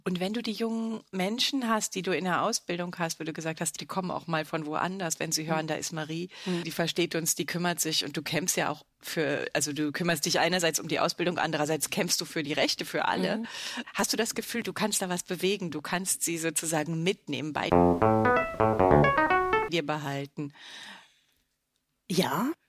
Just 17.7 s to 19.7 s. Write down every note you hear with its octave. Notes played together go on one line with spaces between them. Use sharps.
F2
A2
B3
E5
A2
F#2
D2
C#5
D#4
F#4
A4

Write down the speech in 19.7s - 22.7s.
dir behalten? Ja.